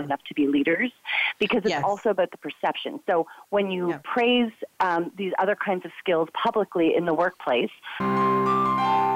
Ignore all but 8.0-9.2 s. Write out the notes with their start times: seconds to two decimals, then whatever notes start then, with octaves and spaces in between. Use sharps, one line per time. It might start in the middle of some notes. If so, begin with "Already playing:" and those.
Already playing: C2 C3 G3 C6
8.17 C6
8.46 D6
8.65 C6
8.78 G5
8.84 A5